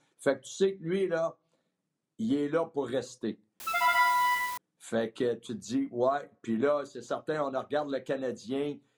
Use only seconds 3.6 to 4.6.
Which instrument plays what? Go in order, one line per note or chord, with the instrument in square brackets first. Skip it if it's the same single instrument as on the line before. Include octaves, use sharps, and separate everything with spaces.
[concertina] E6
F5
B5
F5
B5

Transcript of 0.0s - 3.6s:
Fait que tu sais que lui, là, il est là pour rester.